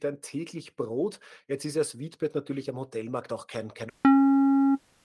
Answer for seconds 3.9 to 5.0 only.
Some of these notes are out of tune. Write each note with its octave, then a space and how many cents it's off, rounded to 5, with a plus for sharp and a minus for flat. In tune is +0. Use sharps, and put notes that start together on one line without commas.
C#4 -20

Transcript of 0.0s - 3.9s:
dein täglich Brot. Jetzt ist ja Sweetbed natürlich am Hotelmarkt auch kein, kein